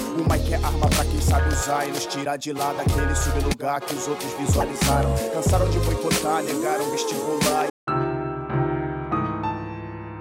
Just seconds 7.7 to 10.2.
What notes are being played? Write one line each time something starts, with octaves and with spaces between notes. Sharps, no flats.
C#2 C3 D#3 E6
C#2 C3 D#3
G#2 E3 A3 D#6
A5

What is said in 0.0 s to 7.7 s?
O mic é arma pra quem sabe usar e nos tirar de lá daquele sublugar que os outros visualizaram. Cansaram de boicotar, negaram vestibular.